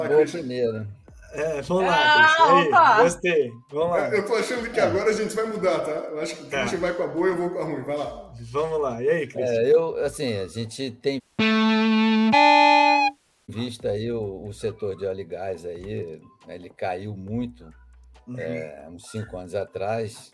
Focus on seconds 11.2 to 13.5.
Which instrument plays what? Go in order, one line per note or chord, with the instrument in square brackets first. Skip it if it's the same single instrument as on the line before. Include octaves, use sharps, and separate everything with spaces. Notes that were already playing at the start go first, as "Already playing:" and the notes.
[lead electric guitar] A3
[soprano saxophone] D4 [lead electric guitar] G#5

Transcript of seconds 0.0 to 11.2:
boa primeiro. É, vamos lá, ah, gostei. Vamos lá. Eu tô achando que agora a gente vai mudar, tá? Eu acho que o Christian tá. vai com a boa e eu vou com a ruim. Vai lá. Vamos lá. E aí, Christian? É, eu, assim, a gente tem